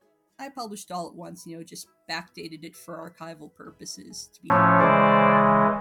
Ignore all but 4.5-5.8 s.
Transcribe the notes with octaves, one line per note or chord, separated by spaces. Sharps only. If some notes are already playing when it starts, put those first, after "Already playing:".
Already playing: A2 F3 A3 C#4
C#3 E3 G#3 C5 D5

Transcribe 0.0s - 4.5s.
I published all at once, you know, just backdated it for archival purposes to be